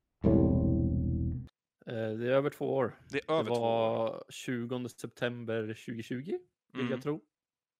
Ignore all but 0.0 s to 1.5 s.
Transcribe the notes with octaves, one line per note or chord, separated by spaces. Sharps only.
E1 C2 A2